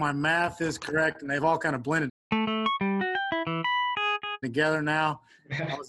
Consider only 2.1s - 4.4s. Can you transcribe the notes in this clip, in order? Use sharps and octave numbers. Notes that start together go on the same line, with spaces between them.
A3
A3
C#6
G3
F#4
G5
E4
E3
B5
G#4
G#4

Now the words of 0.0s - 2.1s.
my math is correct, and they've all kind of blended